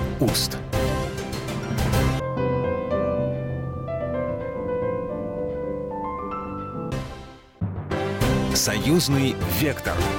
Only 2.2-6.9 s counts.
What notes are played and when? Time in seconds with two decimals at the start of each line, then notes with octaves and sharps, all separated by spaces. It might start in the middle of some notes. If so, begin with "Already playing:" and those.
Already playing: F1 C5
2.36 E2 C3 G3 B4
2.64 F1 C5
2.90 E2 C3 G3 D5
3.19 F1
3.46 E2 B2
3.73 F1
3.88 E5
4.00 E2 B2 D5
4.14 C5
4.27 A1 B4
4.41 C5
4.55 G2 F3 A3 B4
4.68 B4
4.82 A1 C5
5.09 G2 F3 A3 D5
5.36 D2 B4
5.55 B4
5.63 D3 G3 C5
5.90 D2 A5
6.04 C6
6.18 D3 G3 D6
6.31 E6
6.45 G1
6.73 C3 E3 A3